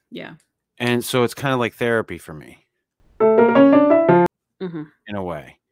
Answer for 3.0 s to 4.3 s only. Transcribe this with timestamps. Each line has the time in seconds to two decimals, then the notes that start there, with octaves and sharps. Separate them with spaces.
3.20 A3 A4
3.38 A#3 A#4
3.49 A#4
3.55 C#4 C#5
3.73 D4 D5
3.90 E4 E5
4.09 F3 F4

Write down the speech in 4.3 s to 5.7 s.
Mhm. in a way